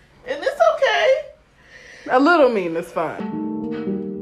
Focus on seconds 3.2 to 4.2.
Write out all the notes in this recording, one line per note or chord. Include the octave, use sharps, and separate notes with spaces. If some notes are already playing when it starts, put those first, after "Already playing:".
Already playing: G3 A3
D#3
A#3
G3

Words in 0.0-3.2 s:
And it's okay. A little mean is fine.